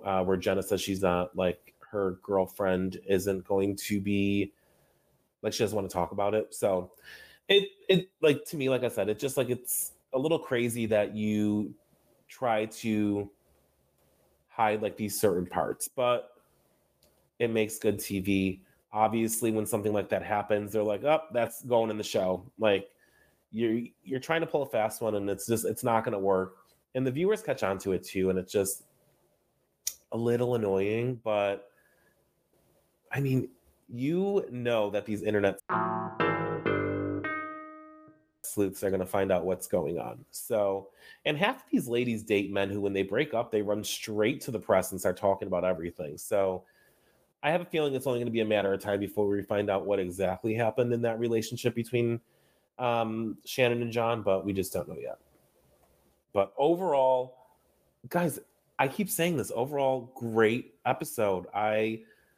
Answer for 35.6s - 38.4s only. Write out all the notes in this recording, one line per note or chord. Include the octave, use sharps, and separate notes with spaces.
A2 F3 F#3
G#1 E3 C4 C5 F5 A5
G1 D4 C5
D#4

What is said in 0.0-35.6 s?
uh, where Jenna says she's not like her girlfriend isn't going to be like she doesn't want to talk about it. So it it like to me, like I said, it's just like it's a little crazy that you try to hide like these certain parts, but it makes good TV. obviously when something like that happens, they're like, "Oh, that's going in the show." Like you're you're trying to pull a fast one and it's just it's not going to work. And the viewers catch on to it too and it's just a little annoying, but I mean, you know that these internet